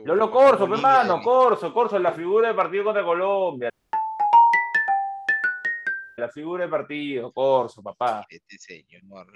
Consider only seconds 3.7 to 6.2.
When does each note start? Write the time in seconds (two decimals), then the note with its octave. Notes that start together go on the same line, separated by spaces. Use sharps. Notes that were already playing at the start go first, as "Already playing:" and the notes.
3.93 A5
4.20 G#5
4.33 A#5
4.53 B6
4.75 A6
4.88 G5
5.29 A6
5.44 F#6
5.65 A#6
5.87 G6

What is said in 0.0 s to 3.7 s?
Lolo Corso, Bolivia hermano, Corso, Corso, la figura del partido contra Colombia,